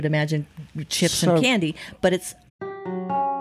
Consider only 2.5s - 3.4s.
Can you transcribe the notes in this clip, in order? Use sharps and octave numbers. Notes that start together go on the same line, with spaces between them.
G4
F#3
C#4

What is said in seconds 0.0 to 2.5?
imagine chips So- and candy but it's